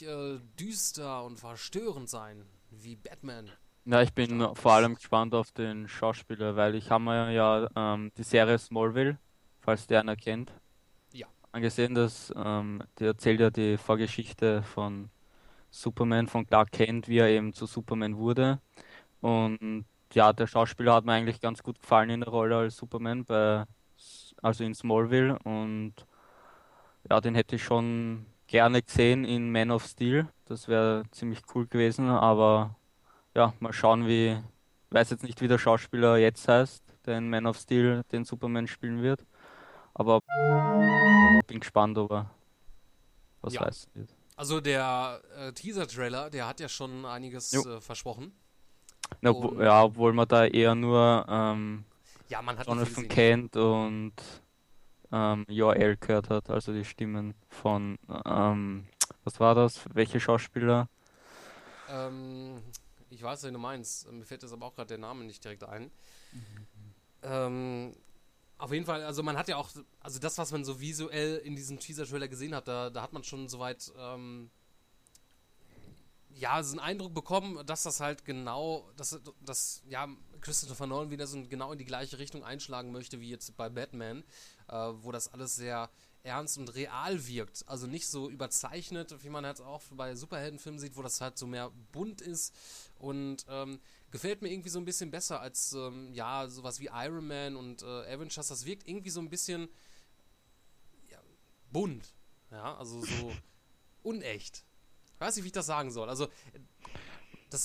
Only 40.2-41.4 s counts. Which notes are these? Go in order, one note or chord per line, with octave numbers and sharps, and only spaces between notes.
D3 F5
D#4
G#3
D3 A#5
B5
G#3 A#5
B5
D2 A#5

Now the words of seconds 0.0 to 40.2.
äh, düster und verstörend sein wie Batman. Ja, ich bin Stark. vor allem gespannt auf den Schauspieler, weil ich habe mir ja ähm, die Serie Smallville, falls der einer kennt, Ja. angesehen, dass ähm, die erzählt ja die Vorgeschichte von Superman, von Clark Kent, wie er eben zu Superman wurde. Und ja, der Schauspieler hat mir eigentlich ganz gut gefallen in der Rolle als Superman, bei, also in Smallville. Und ja, den hätte ich schon gerne gesehen in Man of Steel. Das wäre ziemlich cool gewesen, aber ja, mal schauen, wie. Ich weiß jetzt nicht, wie der Schauspieler jetzt heißt, der in Man of Steel den Superman spielen wird. Aber